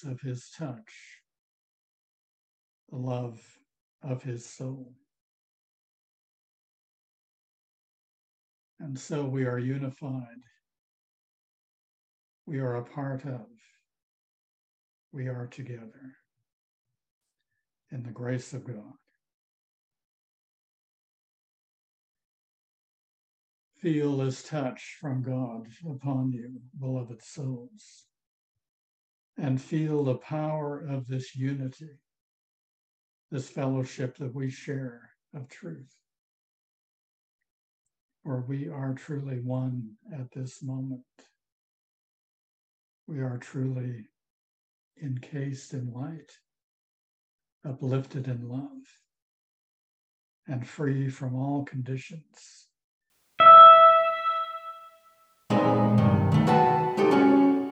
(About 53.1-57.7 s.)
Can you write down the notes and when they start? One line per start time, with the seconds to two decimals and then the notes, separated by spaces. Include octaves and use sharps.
53.40 E5
55.50 A#2 G#3 B3 C4 D#4 G#4
55.98 C2 G2 D#3
56.32 D#3 A3
56.47 F#4 B4 F#5 G5 A5
56.97 G#3 D#4 G4 A4
57.11 C#4 F#4 C#5